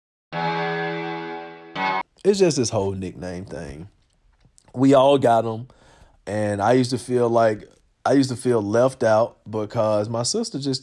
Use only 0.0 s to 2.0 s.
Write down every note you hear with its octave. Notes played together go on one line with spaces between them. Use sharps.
E2
F#2